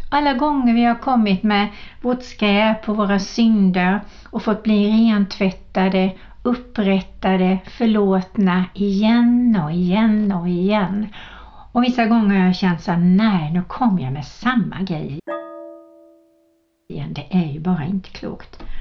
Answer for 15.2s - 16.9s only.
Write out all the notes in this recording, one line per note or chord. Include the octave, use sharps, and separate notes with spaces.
E4 D5 E5 A#5 D#6